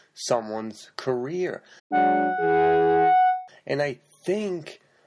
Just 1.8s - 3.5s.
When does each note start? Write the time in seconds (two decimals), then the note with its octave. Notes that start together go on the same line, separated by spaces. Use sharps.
1.92 F#3 G#3 D4 F#5
2.40 E3 G#4